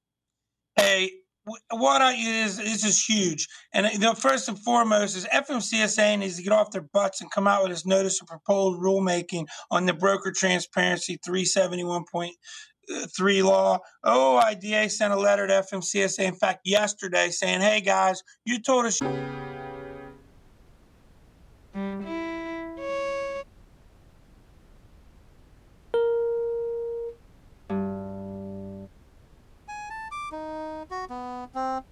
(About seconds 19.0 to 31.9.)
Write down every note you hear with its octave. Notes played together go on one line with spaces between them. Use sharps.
C#3 B3 G4
G3
E4
C#5
A#4
G2
G#5
A5
D6
D#4
F#4
B3
C4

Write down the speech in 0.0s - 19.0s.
Hey, what I is this is huge, and the first and foremost is FMCSA needs to get off their butts and come out with this notice of proposed rulemaking on the broker transparency three seventy one point three law. OOIDA sent a letter to FMCSA, in fact, yesterday saying, hey guys, you told us